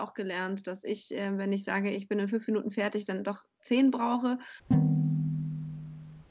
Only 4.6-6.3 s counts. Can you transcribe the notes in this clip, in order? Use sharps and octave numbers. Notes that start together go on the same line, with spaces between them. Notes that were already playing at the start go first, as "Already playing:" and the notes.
D#3 G3 B3 C4